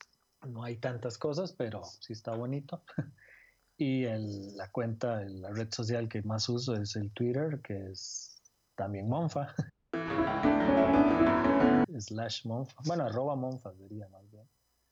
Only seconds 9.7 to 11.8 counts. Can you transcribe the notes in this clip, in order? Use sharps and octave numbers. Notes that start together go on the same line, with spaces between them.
E3
C#3
E4
C#2
A3 D4
F#3
C#4
E4
C#4
B3 D4
E3
E4
F#2
A3 C#4
D3 B3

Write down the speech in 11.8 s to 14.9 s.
slash Monfa. Bueno, arroba Monfa sería más bien.